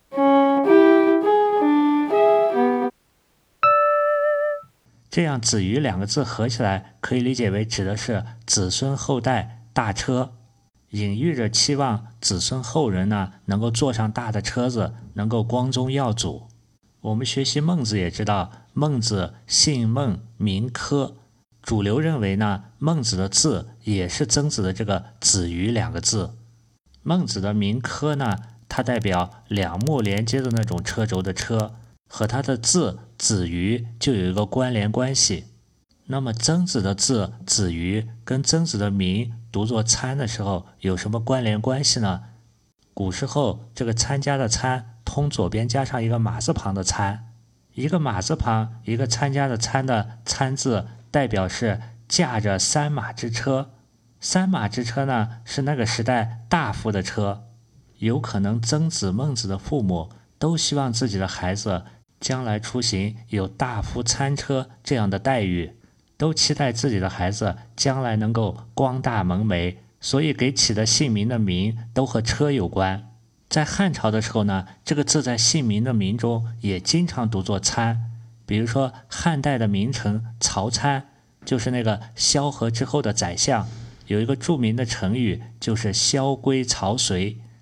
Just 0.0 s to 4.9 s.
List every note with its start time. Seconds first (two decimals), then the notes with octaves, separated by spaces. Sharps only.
0.14 C#4
0.66 E4 G4
1.22 G#4
1.59 D4
2.08 G#4 E5
2.52 B3 G4
3.63 D5 E6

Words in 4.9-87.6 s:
这样“子鱼”两个字合起来，可以理解为指的是子孙后代大车，隐喻着期望子孙后人呢能够坐上大的车子，能够光宗耀祖。我们学习孟子也知道，孟子姓孟名轲。主流认为呢，孟子的字也是曾子的这个“子鱼”两个字。孟子的名轲呢，它代表两目连接的那种车轴的车，和他的字“子鱼”就有一个关联关系。那么曾子的字“子鱼”跟曾子的名读作“参”的时候有什么关联关系呢？古时候这个参加的“参”通左边加上一个马字旁的“参”，一个马字旁一个参加的“参”的“参”字。代表是驾着三马之车，三马之车呢是那个时代大夫的车，有可能曾子、孟子的父母都希望自己的孩子将来出行有大夫餐车这样的待遇，都期待自己的孩子将来能够光大门楣，所以给起的姓名的名都和车有关。在汉朝的时候呢，这个字在姓名的名中也经常读作参。比如说，汉代的名臣曹参，就是那个萧何之后的宰相，有一个著名的成语，就是“萧规曹随”，